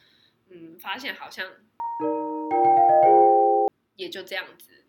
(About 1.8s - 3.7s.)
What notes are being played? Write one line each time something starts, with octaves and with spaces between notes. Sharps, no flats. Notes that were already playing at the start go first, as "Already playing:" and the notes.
Already playing: A#5
D#4 A#4 D5
F4 A#4 D5 G5
G5
F5
D#5
F4 G#4 C5 G5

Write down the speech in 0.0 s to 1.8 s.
嗯，发现好像